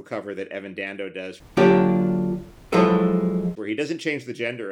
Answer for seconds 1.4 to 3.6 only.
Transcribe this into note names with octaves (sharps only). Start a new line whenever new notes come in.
D3 F#3 A#3 D4 F4 G4
F3 F#3 G#3 E4 A4 B4